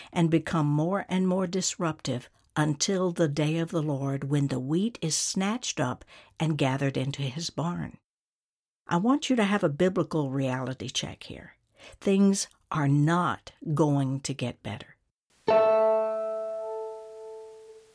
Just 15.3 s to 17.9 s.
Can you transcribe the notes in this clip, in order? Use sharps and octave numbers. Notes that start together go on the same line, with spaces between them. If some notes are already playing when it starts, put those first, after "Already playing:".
A4 E5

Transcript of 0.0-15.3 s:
and become more and more disruptive until the day of the Lord when the wheat is snatched up and gathered into his barn. I want you to have a biblical reality check here. Things are not going to get better.